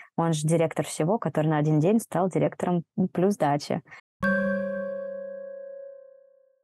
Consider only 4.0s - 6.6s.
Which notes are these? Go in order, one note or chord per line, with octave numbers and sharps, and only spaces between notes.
G3 C5 C#5 C#6 G6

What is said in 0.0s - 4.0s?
он же директор всего, который на один день стал директором плюс дачи.